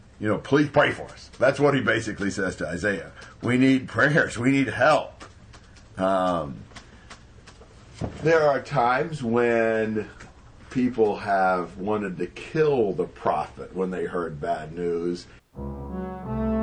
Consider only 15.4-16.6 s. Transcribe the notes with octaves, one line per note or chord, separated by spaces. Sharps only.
C#2 C3
F#3
C2 C3 A3